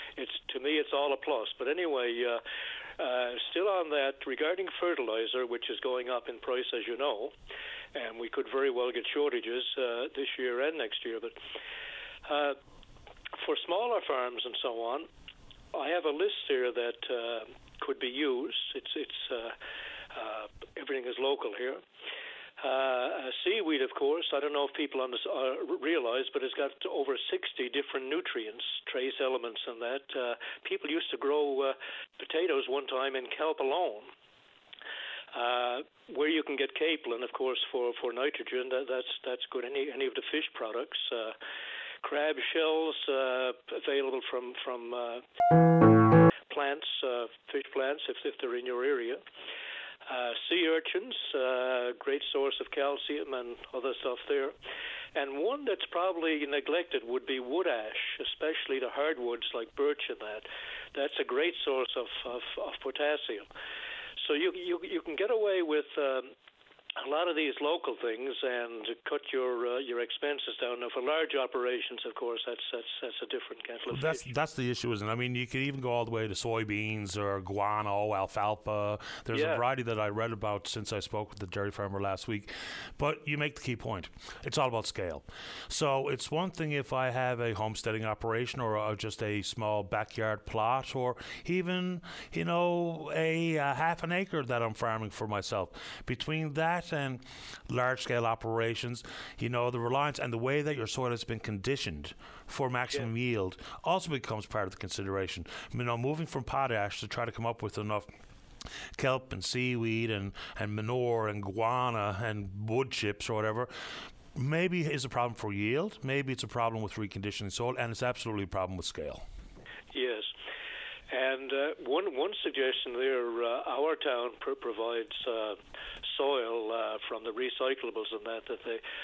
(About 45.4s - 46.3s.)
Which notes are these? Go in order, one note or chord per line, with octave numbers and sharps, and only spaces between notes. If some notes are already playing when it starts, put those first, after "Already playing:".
Already playing: F5
E3
A2
E3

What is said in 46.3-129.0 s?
plants, uh, fish plants, if if they're in your area. Uh, sea urchins, uh, great source of calcium and other stuff there. And one that's probably neglected would be wood ash, especially the hardwoods like birch and that. That's a great source of, of, of potassium. So you, you you can get away with um, a lot of these local things and cut your uh, your expenses down. Now, for large operations, of course, that's that's that's a different kettle of that's fish. that's the issue, isn't it? I mean, you could even go all the way to soybeans or guano, alfalfa. There's Yeah. a variety that I read about since I spoke with the dairy farmer last week. But you make the key point. It's all about scale. So it's one thing if I have a homesteading operation or uh, just a small backyard plot or even, you know, a, uh half an acre that I'm farming for myself. Between that and large scale operations, you know, the reliance and the way that your soil has been conditioned for maximum yield also becomes part of the consideration. You know, moving from potash to try to come up with enough kelp and seaweed and, and manure and guano and wood chips or whatever maybe is a problem for yield maybe it's a problem with reconditioning soil and it's absolutely a problem with scale Yes. And uh, one one suggestion there, uh, our town pr- provides uh, soil uh, from the recyclables and that that they